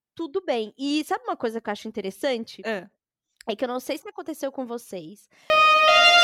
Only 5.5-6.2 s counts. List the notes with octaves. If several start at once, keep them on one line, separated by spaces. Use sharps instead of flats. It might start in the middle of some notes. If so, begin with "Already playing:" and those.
Already playing: D#5
F5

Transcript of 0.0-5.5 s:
tudo bem. E sabe uma coisa que eu acho interessante? É. É que eu não sei se aconteceu com vocês,